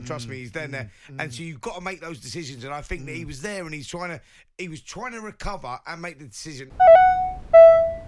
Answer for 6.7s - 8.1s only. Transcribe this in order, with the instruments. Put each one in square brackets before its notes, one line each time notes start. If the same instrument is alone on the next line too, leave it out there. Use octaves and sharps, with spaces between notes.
[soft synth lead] F#5
E5
F#5
E5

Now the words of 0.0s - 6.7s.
Mm, Trust me, he's then there, and so you've got to make those decisions. And I think Mm. that he was there, and he's trying to he was trying to recover and make the decision.